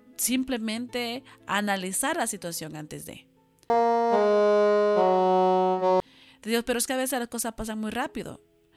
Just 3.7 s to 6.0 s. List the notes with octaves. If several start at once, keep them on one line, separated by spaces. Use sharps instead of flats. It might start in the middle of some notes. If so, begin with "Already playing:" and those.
Already playing: A#3
G#3
F#3
F#3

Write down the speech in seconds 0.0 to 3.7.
simplemente analizar la situación antes de.